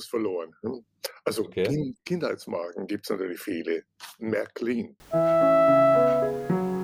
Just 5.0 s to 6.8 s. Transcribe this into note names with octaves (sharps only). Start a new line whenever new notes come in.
E3 E5
C#4
C#3
B3
G#4
F#3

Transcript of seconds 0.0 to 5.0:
es verloren. Also okay. kind, Kindheitsmarken gibt es natürlich viele. Märklin,